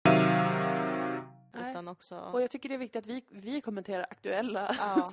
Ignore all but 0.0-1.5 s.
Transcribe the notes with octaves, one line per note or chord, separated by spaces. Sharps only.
C3 D#3 F#3 E5 F5 D#7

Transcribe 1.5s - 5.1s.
Nej. Utan också... Och jag tycker det är viktigt att vi, vi kommenterar aktuella Ja.